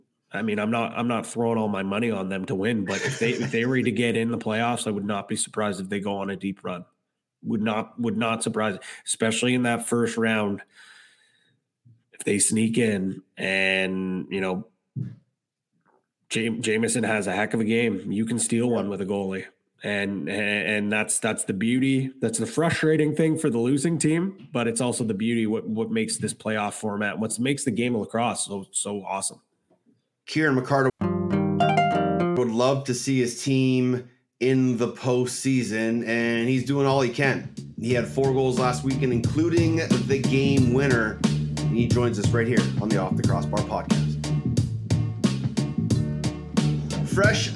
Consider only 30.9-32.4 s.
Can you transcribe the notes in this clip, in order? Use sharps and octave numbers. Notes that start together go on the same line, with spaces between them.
G2 F3
G2 D#3 G3
G#2 D#3 G3 F5
G5
F5
F2 D#3 G3
F3